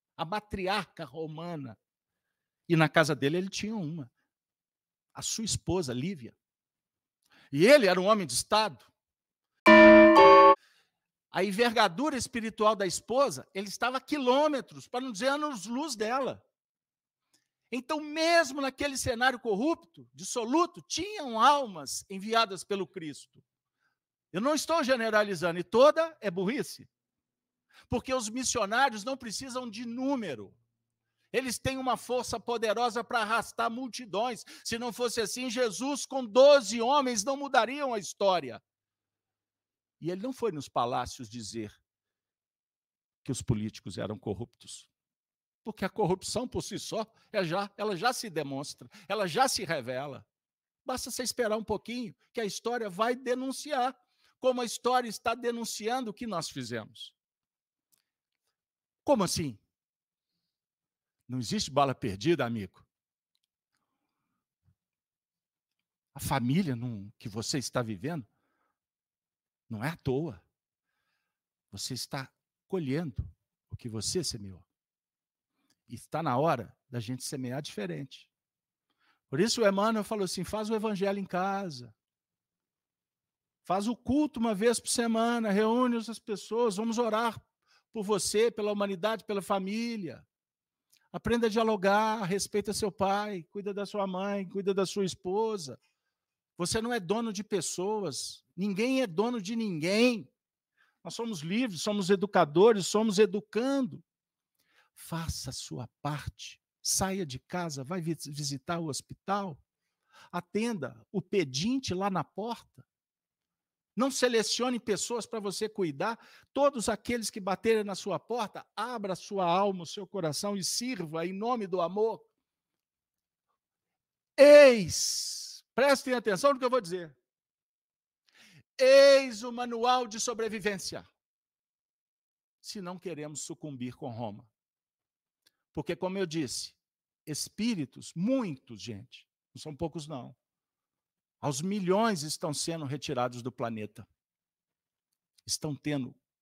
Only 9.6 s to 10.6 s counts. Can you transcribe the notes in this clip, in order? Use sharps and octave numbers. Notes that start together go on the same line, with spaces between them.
A3 E4 D#5 B5 C6 D7
G4 C#5 A5 C#6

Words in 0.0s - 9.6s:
a matriarca romana. E na casa dele ele tinha uma, a sua esposa, Lívia. E ele era um homem de Estado